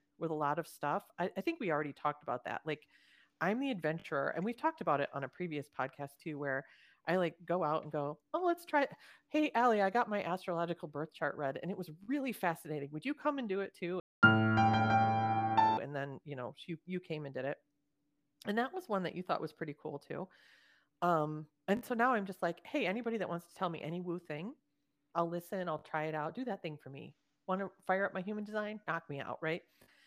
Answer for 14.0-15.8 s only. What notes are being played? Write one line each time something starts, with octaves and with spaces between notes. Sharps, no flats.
A2 F6
G5
G5
G5
A5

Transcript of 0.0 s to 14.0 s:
with a lot of stuff. I, I, think we already talked about that. Like i'm the adventurer and we've talked about it on a previous podcast too where i like go out and go oh let's try hey Allie, i got my astrological birth chart read and it was really fascinating. Would you come and do it too?